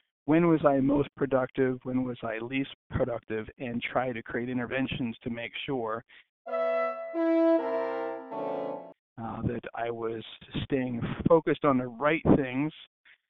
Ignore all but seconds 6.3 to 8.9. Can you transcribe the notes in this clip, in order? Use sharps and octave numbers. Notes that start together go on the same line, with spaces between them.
B3 C#5 E5
E4
C3 C4 E4 A#4 A5
B2 D3 F3 A3 C#4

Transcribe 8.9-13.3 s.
uh, that I was staying focused on the right things